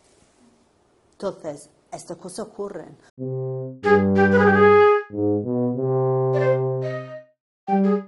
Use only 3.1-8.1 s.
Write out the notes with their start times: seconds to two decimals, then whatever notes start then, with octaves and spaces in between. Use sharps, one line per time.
3.19 C3
3.84 G2 G#4
4.16 G4
4.32 B4
4.38 G#4
4.46 G4
4.53 G#4
5.11 G#2
5.44 B2
5.76 C3
6.34 D5
6.40 C5
6.83 D#5
7.68 G3 G5
7.84 G#4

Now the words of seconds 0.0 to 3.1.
Entonces, estas cosas ocurren.